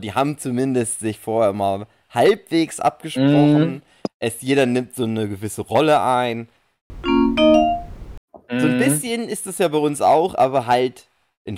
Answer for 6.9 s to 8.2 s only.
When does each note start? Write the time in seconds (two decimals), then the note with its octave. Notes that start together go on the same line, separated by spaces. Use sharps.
7.04 A#3 C#4 F4
7.37 A#3 D#4 D#5
7.54 F5